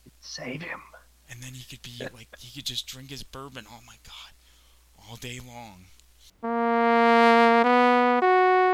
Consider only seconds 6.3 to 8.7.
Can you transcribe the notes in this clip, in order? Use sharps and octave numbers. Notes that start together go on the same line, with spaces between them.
A#3
B3
F#4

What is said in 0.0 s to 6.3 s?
save him. And then he could be like he could just drink his bourbon. Oh my god, all day long.